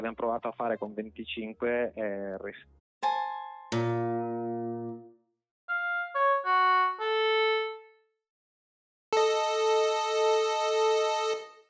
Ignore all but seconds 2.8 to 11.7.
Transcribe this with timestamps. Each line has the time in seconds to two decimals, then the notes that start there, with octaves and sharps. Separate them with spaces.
3.03 C5 G#5 A5
3.72 A#2
5.69 F5
6.15 C#5
6.46 F#4
7.00 A4
9.13 A4 D#5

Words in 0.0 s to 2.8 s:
abbiamo provato a fare con 25 è res-